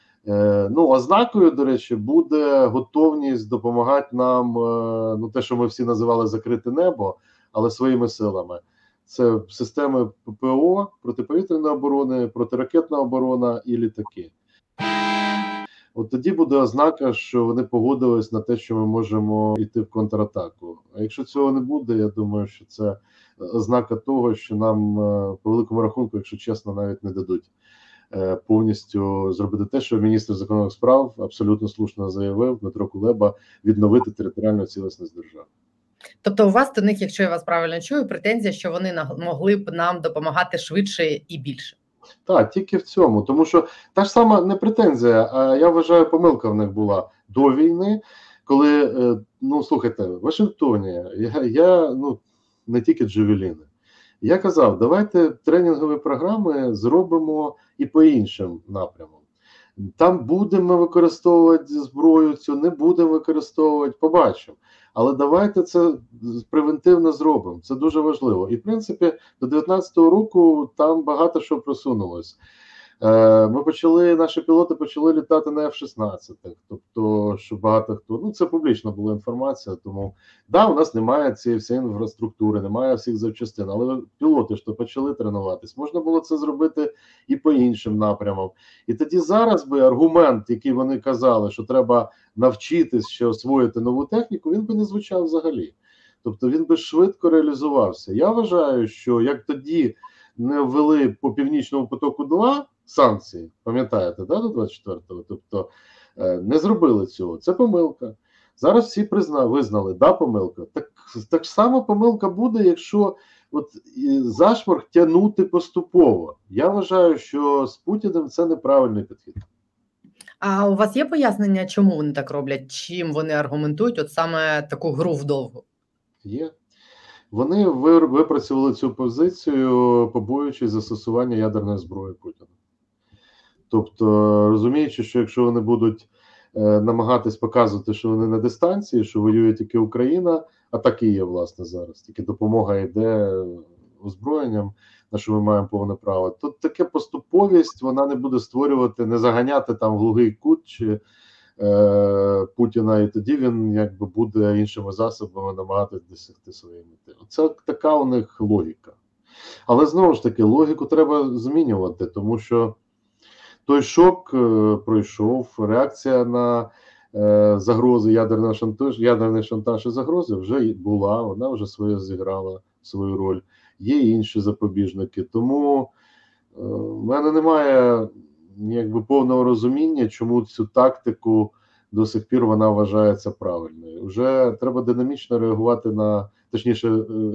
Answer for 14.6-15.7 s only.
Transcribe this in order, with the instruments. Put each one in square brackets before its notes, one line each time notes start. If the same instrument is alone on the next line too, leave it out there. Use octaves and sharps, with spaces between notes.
[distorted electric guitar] G#3 [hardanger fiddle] D#4 E4 [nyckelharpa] G5